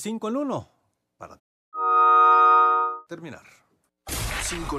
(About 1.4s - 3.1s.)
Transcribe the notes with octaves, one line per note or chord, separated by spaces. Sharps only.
D#4 F#4 A#4 D#6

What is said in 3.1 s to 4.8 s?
terminar. Cinco